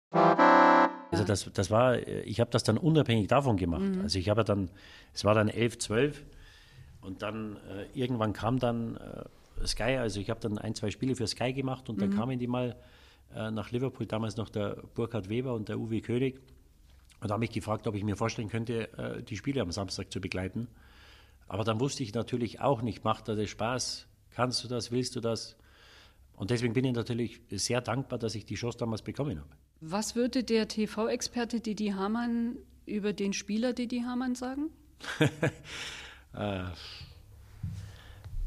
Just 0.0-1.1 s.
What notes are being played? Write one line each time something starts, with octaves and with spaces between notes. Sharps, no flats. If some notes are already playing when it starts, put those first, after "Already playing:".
E3 F3 G3
F#3 C4 D4 E4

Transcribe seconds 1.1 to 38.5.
Also das, das war, äh, ich habe das dann unabhängig davon gemacht. Mhm. Also ich habe dann, es war dann elf, zwölf und dann äh, irgendwann kam dann äh, Sky, also ich habe dann ein, zwei Spiele für Sky gemacht und mhm. dann kamen die mal äh, nach Liverpool, damals noch der Burkhard Weber und der Uwe König. Und haben mich gefragt, ob ich mir vorstellen könnte, äh, die Spiele am Samstag zu begleiten. Aber dann wusste ich natürlich auch nicht, macht das Spaß? Kannst du das? Willst du das? Und deswegen bin ich natürlich sehr dankbar, dass ich die Chance damals bekommen habe. Was würde der TV-Experte Didi Hamann über den Spieler Didi Hamann sagen? Äh,